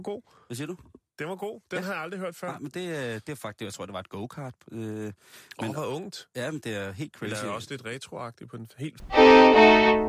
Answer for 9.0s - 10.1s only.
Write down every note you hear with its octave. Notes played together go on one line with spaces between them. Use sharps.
C4 D#4 G4 A4
A3 D#4 F#4 A4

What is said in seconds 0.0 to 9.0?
god. Hvad siger du? Den var god. Den Ja. har jeg aldrig hørt før. Nej, men det, øh, det er faktisk, jeg tror, det var et go-kart. Øh, Men, men, hvor ungt. ja, men det er helt crazy. det er også lidt retroagtigt på en helt